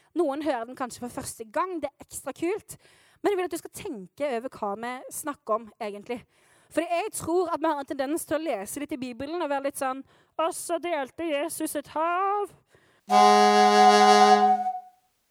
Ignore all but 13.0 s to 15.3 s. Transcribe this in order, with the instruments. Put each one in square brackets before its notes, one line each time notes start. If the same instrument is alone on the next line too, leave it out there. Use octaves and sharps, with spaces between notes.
[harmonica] G#3 [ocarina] F#5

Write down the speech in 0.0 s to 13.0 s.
Noen hører den kanskje for første gang. Det er ekstra kult. Men jeg vil at du skal tenke over hva vi snakker om, egentlig. Fordi jeg tror at vi har en tendens til å lese litt i Bibelen og være litt sånn Og så delte Jesus et hav.